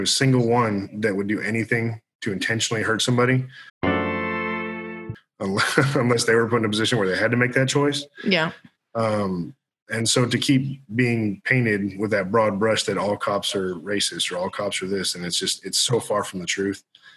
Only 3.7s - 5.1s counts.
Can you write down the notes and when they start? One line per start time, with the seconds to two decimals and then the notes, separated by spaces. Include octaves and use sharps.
3.83 F#2 F3 A3 D4 A4 C6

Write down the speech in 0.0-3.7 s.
of a single one that would do anything to intentionally hurt somebody